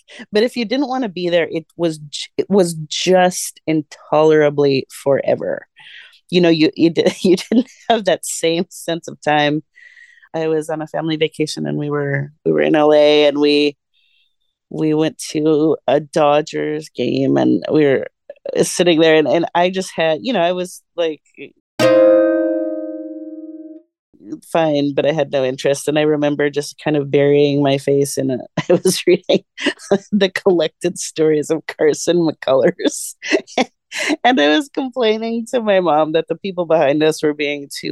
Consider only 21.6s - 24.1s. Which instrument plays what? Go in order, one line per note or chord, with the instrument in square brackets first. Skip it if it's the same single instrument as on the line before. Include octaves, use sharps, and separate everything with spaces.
[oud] D#4 E4 C5